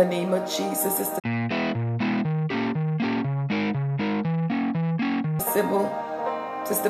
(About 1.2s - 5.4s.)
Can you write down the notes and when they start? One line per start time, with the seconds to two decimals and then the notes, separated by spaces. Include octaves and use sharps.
1.25 A#2
1.51 G#3 B3 E4
1.75 A#2
2.00 G#3 B3 E4
2.25 D#3
2.50 A#3 C#4 G4
2.75 D#3
3.00 A#3 C#4 G4
3.24 C#3
3.50 G#3 D#4 A#4
3.74 C#3
3.99 G#3 D#4 A#4
4.25 E3
4.50 A#3 C#4
4.75 E3
4.99 A#3 C#4
5.24 D#3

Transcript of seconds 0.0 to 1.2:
name of Jesus, Sister